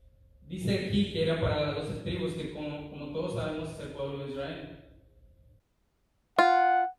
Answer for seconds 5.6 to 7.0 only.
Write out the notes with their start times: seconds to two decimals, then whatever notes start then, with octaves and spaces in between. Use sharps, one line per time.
6.39 F4 F#5